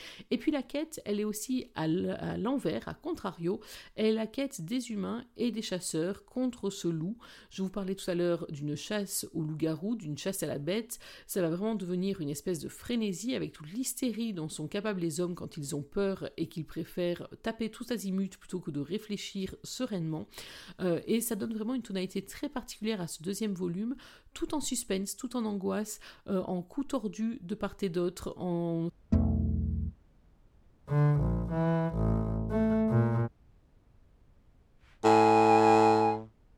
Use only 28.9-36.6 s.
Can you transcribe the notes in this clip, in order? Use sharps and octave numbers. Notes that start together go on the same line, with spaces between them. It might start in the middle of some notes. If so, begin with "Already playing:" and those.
B1 E2 A3
D3
A#1
E3
A1
A3
A#2
A2 G#5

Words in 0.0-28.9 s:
Et puis la quête, elle est aussi à l'envers, à contrario, elle est la quête des humains et des chasseurs contre ce loup je vous parlais tout à l'heure d'une chasse au loup-garou, d'une chasse à la bête. Ça va vraiment devenir une espèce de frénésie avec toute l'hystérie dont sont capables les hommes quand ils ont peur et qu'ils préfèrent taper tout azimut plutôt que de réfléchir sereinement. Euh, et ça donne vraiment une tonalité très particulière à ce deuxième volume, tout en suspense, tout en angoisse, euh, en coups tordus de part et d'autre, en